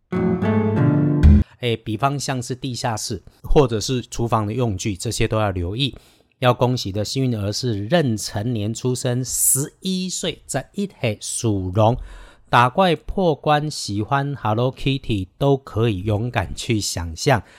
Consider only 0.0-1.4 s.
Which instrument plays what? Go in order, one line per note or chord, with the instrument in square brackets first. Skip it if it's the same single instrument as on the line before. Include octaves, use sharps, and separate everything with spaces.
[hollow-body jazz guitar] F2 A2 F#3
G#2 G#3 A3
B2 D3 F3
[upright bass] D#2 G#3